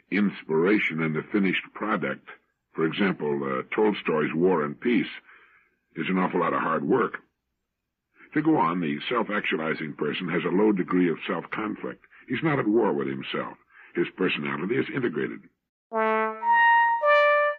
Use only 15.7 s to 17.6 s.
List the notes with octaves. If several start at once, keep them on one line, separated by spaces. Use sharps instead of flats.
A3
A#5
D5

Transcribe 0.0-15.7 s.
inspiration and the finished product, for example, uh, Tolstoy's War and Peace, is an awful lot of hard work. To go on, the self-actualizing person has a low degree of self-conflict. He's not at war with himself. His personality is integrated.